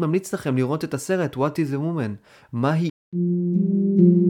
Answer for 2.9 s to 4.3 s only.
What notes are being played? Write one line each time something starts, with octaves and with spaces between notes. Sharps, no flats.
F3
G3
F3